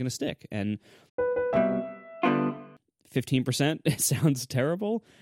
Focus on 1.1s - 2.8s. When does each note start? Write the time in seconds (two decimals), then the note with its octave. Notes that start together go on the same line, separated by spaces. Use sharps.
1.18 B4
1.36 B4
1.53 C2 B2 G3 E5
2.23 D3 G3 B3 D4 F4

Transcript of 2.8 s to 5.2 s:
15% sounds terrible